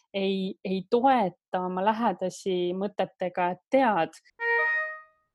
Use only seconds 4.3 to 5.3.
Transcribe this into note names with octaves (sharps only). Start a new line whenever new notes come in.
A#4
D#5